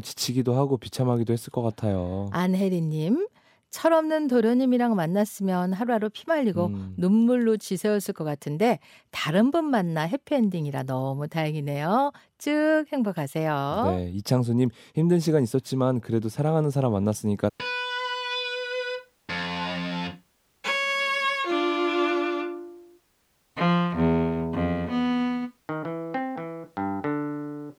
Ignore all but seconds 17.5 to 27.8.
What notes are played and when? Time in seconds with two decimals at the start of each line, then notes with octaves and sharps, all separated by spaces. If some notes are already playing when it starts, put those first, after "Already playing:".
17.60 B4
19.30 F2
20.64 C#5
21.46 D4 F4
23.56 F3
23.96 E2
24.53 F2
24.90 B3
25.69 D#3
25.85 E3
26.14 C4
26.38 E3
26.77 G2
27.04 D3